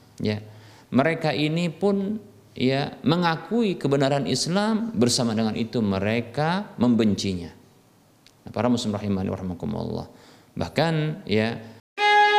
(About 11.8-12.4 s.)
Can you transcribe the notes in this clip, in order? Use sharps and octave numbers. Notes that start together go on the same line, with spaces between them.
G#4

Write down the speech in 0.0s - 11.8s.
ya. Mereka ini pun ya mengakui kebenaran Islam bersama dengan itu mereka membencinya. Nah, para muslim rahimani warahmatullah bahkan ya